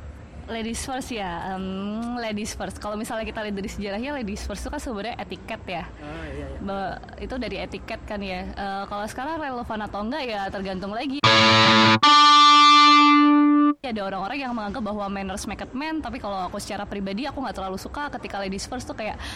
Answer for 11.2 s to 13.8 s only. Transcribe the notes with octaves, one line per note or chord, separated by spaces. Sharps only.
A2 C#5
D4 A5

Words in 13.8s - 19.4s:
Ada orang-orang yang menganggap bahwa manners make it man. Tapi kalau aku secara pribadi aku nggak terlalu suka ketika ladies first tuh kayak